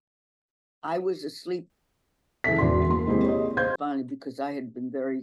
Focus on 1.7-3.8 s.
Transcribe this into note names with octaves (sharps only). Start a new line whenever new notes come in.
F#1 E3 G#4 A4 E5 B6
E1 F#4 D5 C6
A#3 C6
G#3 A#3 C4 E4 G4 G#4
C#5 D#5
C5 F5 C6 G6 G#6